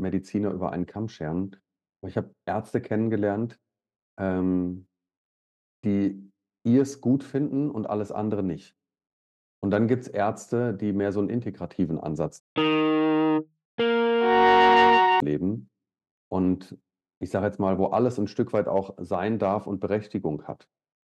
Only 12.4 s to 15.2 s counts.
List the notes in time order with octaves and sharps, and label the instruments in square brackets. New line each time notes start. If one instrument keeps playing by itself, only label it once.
[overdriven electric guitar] D#3
A#3
[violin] F#4 A#5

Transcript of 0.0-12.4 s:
Mediziner über einen Kamm scheren, aber ich habe Ärzte kennengelernt, ähm, die es gut finden und alles andere nicht. Und dann gibt es Ärzte, die mehr so einen integrativen Ansatz